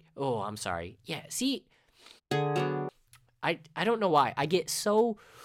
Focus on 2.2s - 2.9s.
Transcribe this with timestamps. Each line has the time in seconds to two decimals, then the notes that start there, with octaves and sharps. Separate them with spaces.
2.31 D3 G#4
2.56 F#3 B3 D4